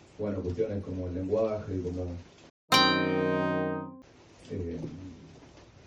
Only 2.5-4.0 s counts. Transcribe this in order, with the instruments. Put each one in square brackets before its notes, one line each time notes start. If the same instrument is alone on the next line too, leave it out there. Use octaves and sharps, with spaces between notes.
[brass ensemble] F#2 D#3 D#4 [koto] C4 G5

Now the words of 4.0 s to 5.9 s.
eh,